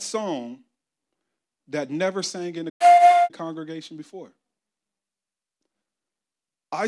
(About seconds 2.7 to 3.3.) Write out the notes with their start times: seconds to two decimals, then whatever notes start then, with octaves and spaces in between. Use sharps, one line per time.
2.82 F5
3.01 F5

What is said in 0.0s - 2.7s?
song that never sang in the